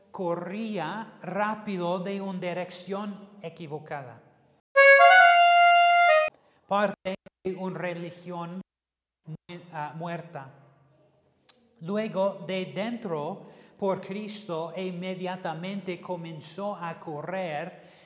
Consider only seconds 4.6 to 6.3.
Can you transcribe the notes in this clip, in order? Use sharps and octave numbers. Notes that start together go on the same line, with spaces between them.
C#5
F5
F#5
F5
D#5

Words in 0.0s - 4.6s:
corría rápido de una dirección equivocada,